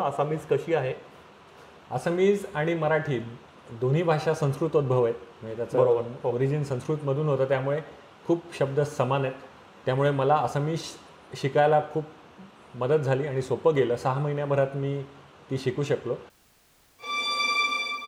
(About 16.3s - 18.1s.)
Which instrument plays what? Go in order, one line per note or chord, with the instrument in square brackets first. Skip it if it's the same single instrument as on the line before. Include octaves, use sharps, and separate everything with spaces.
[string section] D6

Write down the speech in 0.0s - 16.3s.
आसामीज कशी आहे? आसामीज आणि मराठी दोन्ही भाषा संस्कृतोद्भव आहेत. म्हणजे बरोबर. त्याचं ओरिजिन संस्कृतमधून होतं. त्यामुळे खूप शब्द समान आहेत. त्यामुळे मला आसामी शिकायला खूप मदत झाली आणि सोपं गेलं. सहा महिन्याभरात मी ती शिकू शकलो.